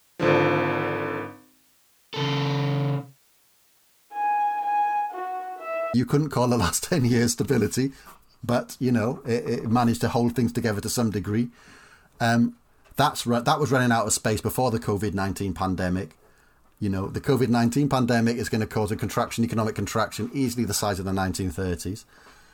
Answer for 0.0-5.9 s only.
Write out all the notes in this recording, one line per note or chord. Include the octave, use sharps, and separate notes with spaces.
G#1 D3 F3
C#3 A4
G#5
G#5
F#4
E5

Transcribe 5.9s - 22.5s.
You couldn't call the last 10 years stability, but you know it, it managed to hold things together to some degree. Um, that's that was running out of space before the COVID 19 pandemic. You know, the COVID 19 pandemic is going to cause a contraction, economic contraction, easily the size of the 1930s.